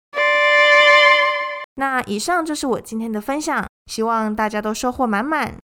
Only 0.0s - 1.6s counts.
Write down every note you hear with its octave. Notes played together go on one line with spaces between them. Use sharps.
D5 C6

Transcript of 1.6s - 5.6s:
那以上就是我今天的分享，希望大家都收获满满。